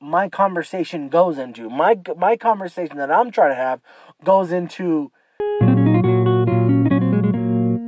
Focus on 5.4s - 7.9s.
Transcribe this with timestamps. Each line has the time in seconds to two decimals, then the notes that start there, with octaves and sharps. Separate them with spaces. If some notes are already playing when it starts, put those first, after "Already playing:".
Already playing: G#4
5.61 A#2 F#3
5.68 C4
5.77 C#4
5.86 D#4
5.94 F4
6.04 A#2 F#3 F#4
6.26 F#4
6.47 A#2 F#3 F4
6.69 C#4
6.86 D#4
6.90 A#2 F#3 C#4
7.01 C4
7.13 G#3
7.24 G#3
7.34 A#2 F#3 A#3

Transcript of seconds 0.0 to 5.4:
my conversation goes into. My my conversation that I'm trying to have goes into